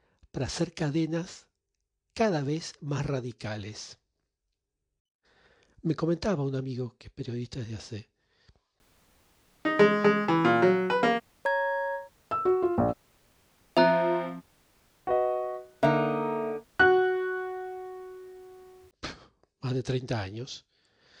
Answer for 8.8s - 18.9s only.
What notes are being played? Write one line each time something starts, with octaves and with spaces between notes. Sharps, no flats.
D#4
G#3
G#3
E3
A#2
F#3
B4
A#3
C#5 A#5 G#6
E6
F#4
F4
A#1
F3 C4 E5 A#5 F#6
F#4 B4 D#5
D3 A#3 D#4 E5 A#5
F#4 F#6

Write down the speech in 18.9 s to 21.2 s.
más de 30 años,